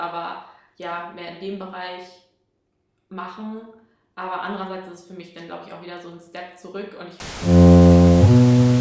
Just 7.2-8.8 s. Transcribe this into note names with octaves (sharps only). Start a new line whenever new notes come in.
F2
B2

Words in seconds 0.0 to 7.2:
aber ja, mehr in dem Bereich machen. Aber andererseits ist es für mich dann, glaube ich, auch wieder so ein Step zurück und ich